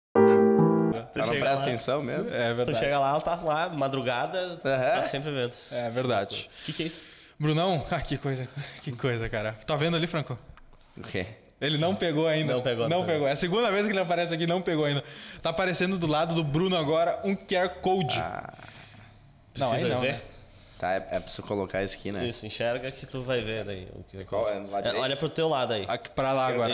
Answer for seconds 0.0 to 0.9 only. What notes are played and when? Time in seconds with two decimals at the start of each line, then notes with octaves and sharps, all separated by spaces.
0.15 A2 G4 A#4
0.37 A2
0.58 E3